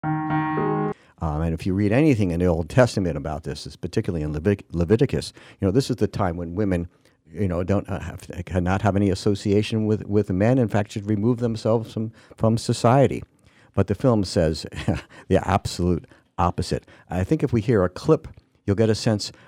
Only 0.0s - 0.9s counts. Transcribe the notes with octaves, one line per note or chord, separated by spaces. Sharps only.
D#3
D#3
G#3